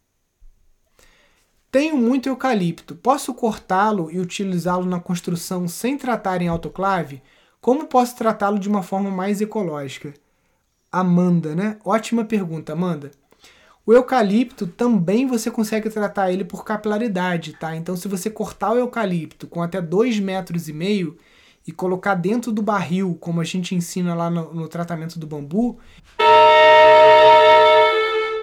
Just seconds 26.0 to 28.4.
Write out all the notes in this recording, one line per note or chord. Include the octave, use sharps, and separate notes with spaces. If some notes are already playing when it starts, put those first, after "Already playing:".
A4 D#5 A#5